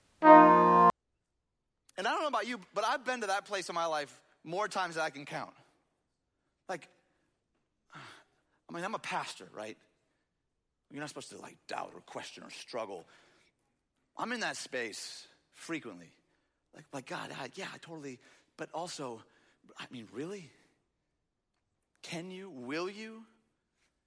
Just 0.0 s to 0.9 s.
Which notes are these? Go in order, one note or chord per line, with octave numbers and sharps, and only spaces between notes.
F3 A#3 D#4 F4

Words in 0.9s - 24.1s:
And I don't know about you, but I've been to that place in my life more times than I can count. Like, I mean, I'm a pastor, right? You're not supposed to like doubt or question or struggle. I'm in that space frequently. Like, like God, I, yeah, I totally, but also, I mean, really? Can you? Will you?